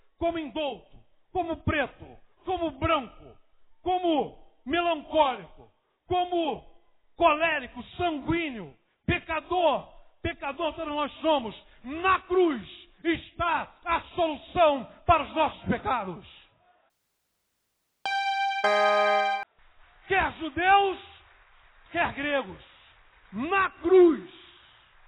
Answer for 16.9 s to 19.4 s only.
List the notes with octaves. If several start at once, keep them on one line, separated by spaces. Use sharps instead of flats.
G5
G#3 G5